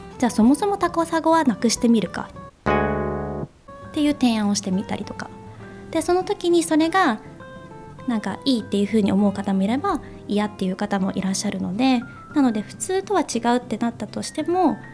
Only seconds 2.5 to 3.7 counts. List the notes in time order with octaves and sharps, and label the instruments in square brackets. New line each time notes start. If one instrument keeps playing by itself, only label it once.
[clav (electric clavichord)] D2 G#3 F#4 F#5 G#5